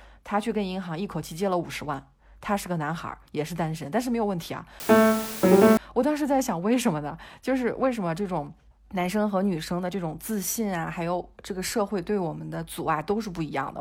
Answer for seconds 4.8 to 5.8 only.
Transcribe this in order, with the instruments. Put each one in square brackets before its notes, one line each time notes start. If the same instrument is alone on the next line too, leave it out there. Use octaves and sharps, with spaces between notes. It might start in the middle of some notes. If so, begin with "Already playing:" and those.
[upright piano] A3
F#3
G3
A3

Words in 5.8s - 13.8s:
我当时在想，为什么呢？就是为什么这种。男生和女生的这种自信啊，还有这个社会对我们的阻碍都是不一样的。